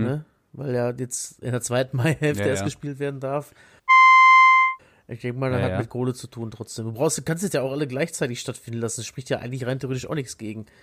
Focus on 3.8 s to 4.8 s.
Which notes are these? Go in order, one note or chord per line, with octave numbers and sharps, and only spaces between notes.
C6